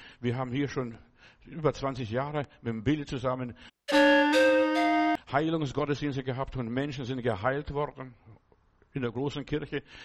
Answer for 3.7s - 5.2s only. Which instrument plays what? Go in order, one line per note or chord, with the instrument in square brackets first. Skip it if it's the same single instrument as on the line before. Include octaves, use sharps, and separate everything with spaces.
[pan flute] D5
[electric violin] D4 [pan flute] C#5
[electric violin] D#4 [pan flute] C5
[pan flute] F5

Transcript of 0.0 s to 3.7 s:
wir haben hier schon über 20 Jahre mit dem Bild zusammen